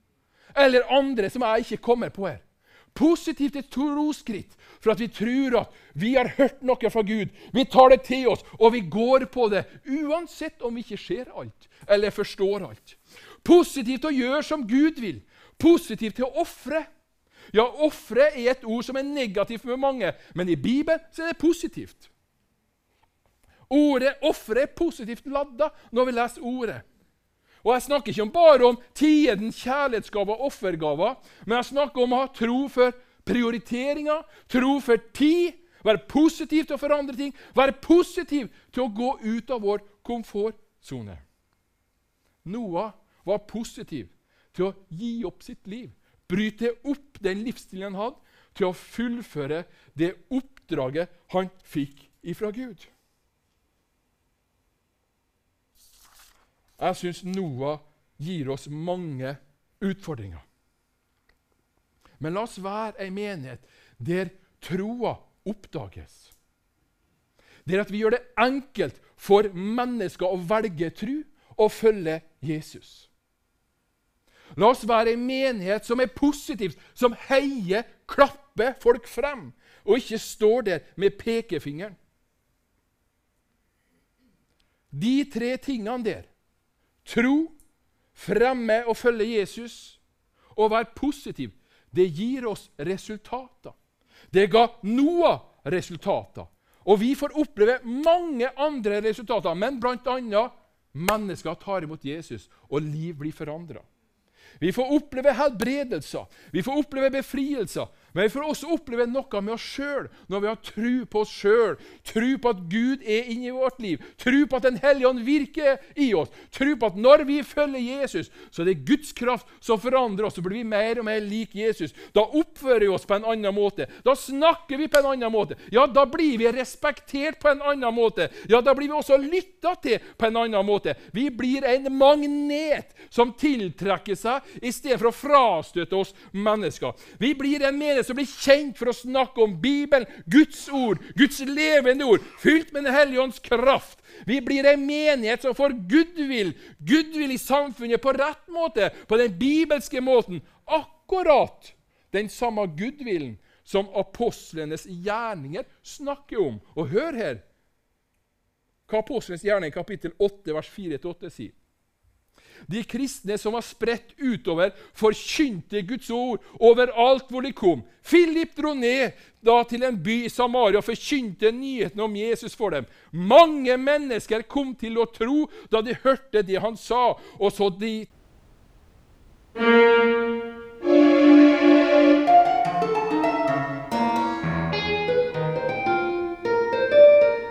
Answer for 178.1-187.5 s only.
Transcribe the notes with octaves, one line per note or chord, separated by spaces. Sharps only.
A#3
D4 F4 C#5 D5 E5 G#5
F5
F#5
F3
A4
A5
D#4
E5
C#3
E2 A#3
C#4
E2
G#4
B4
D#3
C5
G5
F4
A#4
C5
D5
A#4